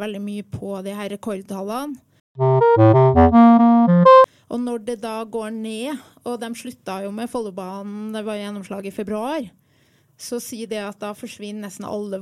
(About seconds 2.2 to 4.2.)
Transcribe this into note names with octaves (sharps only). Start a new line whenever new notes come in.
C3
A#4
A2
C3
E2
A#3
A#3
F3
C5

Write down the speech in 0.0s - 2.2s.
veldig mye på de her rekordtallene.